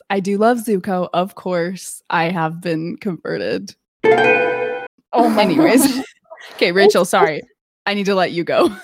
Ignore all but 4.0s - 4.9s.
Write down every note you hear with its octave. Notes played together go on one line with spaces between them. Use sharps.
A4
F5
G5
B4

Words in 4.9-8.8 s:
Oh my Anyways. Okay, Rachel, sorry. I need to let you go.